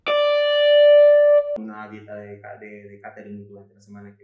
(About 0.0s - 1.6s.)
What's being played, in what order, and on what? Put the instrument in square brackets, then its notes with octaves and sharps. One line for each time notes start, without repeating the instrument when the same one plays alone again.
[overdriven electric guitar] D5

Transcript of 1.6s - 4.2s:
una dieta de, de, de catering durante la semana que